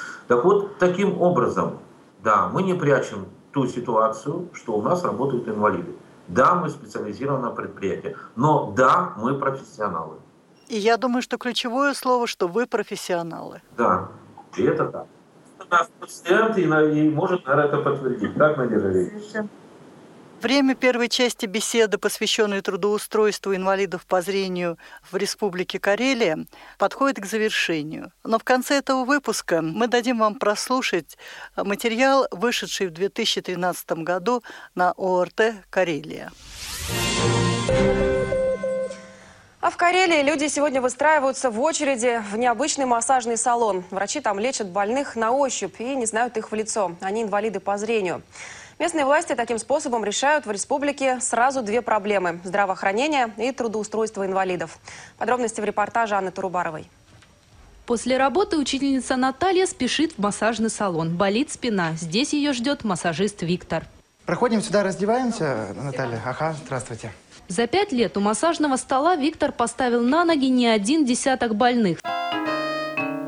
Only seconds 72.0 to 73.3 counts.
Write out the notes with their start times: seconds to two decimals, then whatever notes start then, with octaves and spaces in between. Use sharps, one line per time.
72.05 C4 E4 F5
72.32 D#4 E4 G#4 A#4
72.46 D3 F4 C5 D#5
72.97 D3 D#3 C#4